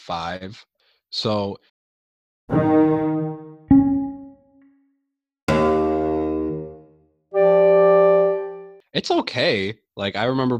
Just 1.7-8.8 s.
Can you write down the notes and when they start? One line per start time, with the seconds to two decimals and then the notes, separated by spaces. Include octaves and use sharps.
2.52 D#3
3.71 C#4
5.48 D#2
7.35 F3 G4 D5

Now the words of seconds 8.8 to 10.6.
it's okay. Like I remember